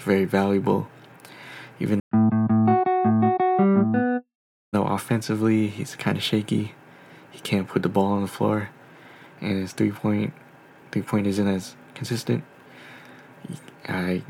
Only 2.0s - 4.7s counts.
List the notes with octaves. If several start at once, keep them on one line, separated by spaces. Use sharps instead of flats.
A2
A2
A2
F#4
F#4
A2
F#4
F#4
G3
A2
B3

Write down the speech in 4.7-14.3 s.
though offensively he's kind of shaky, he can't put the ball on the floor, and his three point three point isn't as consistent. I